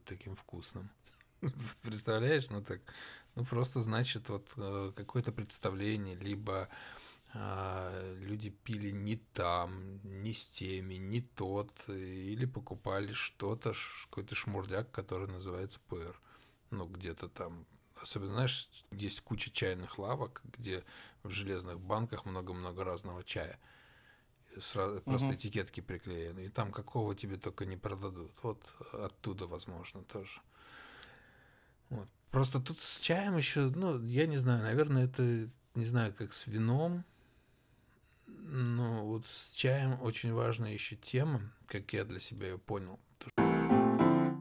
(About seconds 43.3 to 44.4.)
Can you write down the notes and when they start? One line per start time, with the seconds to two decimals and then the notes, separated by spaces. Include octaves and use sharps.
43.38 C2 C3 E3 A3
43.69 A#2 A3 C4 G4
43.99 D3 F3 C4 E4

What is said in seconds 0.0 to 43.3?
таким вкусным. Представляешь? Ну так, ну просто значит вот э, какое-то представление, либо люди пили не там, не с теми, не тот, или покупали что-то, какой-то шмурдяк, который называется пуэр. Ну, где-то там Особенно, знаешь, есть куча чайных лавок, где в железных банках много-много разного чая. Сразу, угу. Просто этикетки приклеены. И там какого тебе только не продадут. Вот оттуда, возможно, тоже. Вот. Просто тут с чаем еще, ну, я не знаю, наверное, это, не знаю, как с вином, ну, вот с чаем очень важная еще тема, как я для себя ее понял, то,